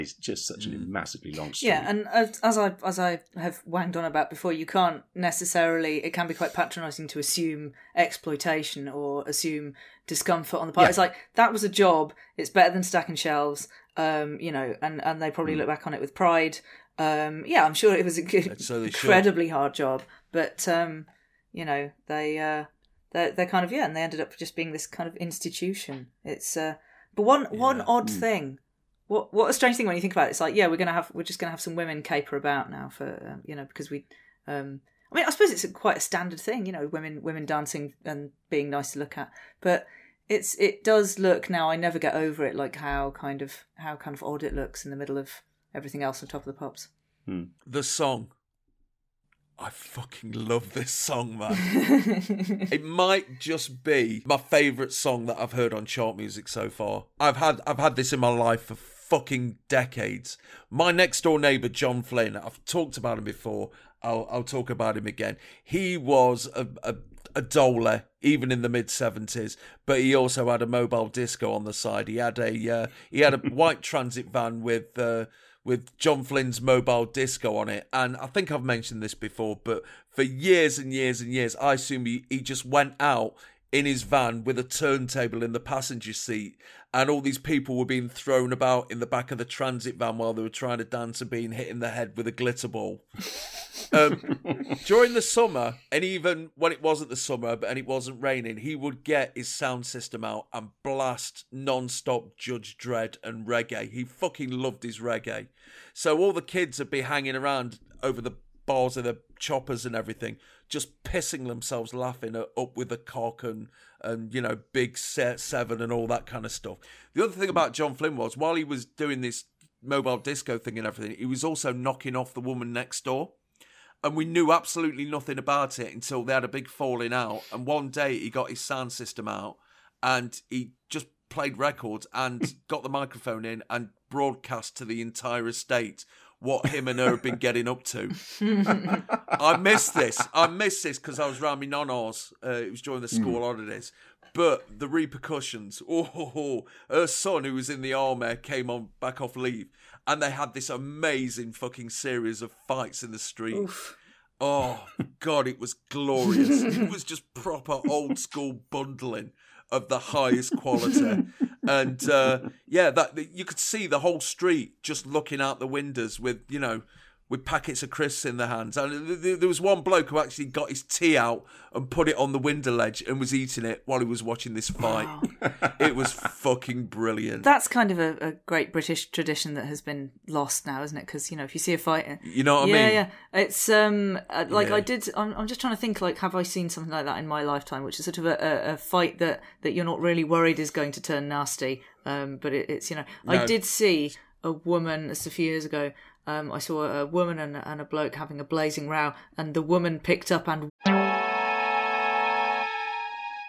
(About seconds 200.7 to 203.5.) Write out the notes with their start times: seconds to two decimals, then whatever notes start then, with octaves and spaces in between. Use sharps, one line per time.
200.86 G3 A3 B3 A4 C#5 G#5 A#5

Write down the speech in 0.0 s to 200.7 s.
just such a mm. massively long street. Yeah, and as, as I as I have wanged on about before, you can't necessarily. It can be quite patronising to assume exploitation or assume discomfort on the part. Yeah. It's like that was a job. It's better than stacking shelves. Um, you know, and and they Mm. probably look back on it with pride. Um, yeah, I'm sure it was a good, So they should. incredibly hard job, but um, you know, they uh, they're, they're kind of yeah, and they ended up just being this kind of institution. It's uh, but one one odd Mm. thing. What what a strange thing when you think about it. It's like yeah, we're gonna have we're just gonna have some women caper about now for um, you know because we. Um, I mean, I suppose it's a, quite a standard thing, you know, women women dancing and being nice to look at. But it's it does look now. I never get over it, like how kind of how kind of odd it looks in the middle of everything else on top of the pops. The song. I fucking love this song, man. it might just be my favourite song that I've heard on chart music so far. I've had I've had this in my life for fucking decades. My next door neighbour, John Flynn, I've talked about him before. I'll I'll talk about him again. He was a a, a doler. even in the mid seventies. But he also had a mobile disco on the side. He had a uh, he had a white transit van with. Uh, with John Flynn's mobile disco on it. And I think I've mentioned this before, but for years and years and years, I assume he, he just went out in his van with a turntable in the passenger seat, and all these people were being thrown about in the back of the transit van while they were trying to dance and being hit in the head with a glitter ball. um, during the summer, and even when it wasn't the summer, but and it wasn't raining, he would get his sound system out and blast non-stop Judge Dread and reggae. He fucking loved his reggae. So all the kids would be hanging around over the bars of the choppers and everything, just pissing themselves laughing at, up with the cock and and you know big set seven and all that kind of stuff. The other thing about John Flynn was while he was doing this mobile disco thing and everything, he was also knocking off the woman next door. And we knew absolutely nothing about it until they had a big falling out. And one day he got his sound system out and he just played records and got the microphone in and broadcast to the entire estate what him and her have been getting up to. I missed this. I missed this because I was round my nonnos. Uh, it was during the school holidays. But the repercussions. Oh, ho, ho. her son, who was in the army, came on back off leave, and they had this amazing fucking series of fights in the street. Oh God, it was glorious. it was just proper old school bundling of the highest quality, and uh, yeah, that you could see the whole street just looking out the windows with you know with packets of crisps in their hands. And th- th- there was one bloke who actually got his tea out and put it on the window ledge and was eating it while he was watching this fight. it was fucking brilliant. That's kind of a, a great British tradition that has been lost now, isn't it? Because you know, if you see a fight, You know what I mean? yeah, yeah. it's um uh, like Yeah. I did. I'm, I'm just trying to think like, have I seen something like that in my lifetime? Which is sort of a, a, a fight that that you're not really worried is going to turn nasty. Um, but it, it's you know, I did see a woman just a few years ago. Um, I saw a woman and, and a bloke having a blazing row, and the woman picked up and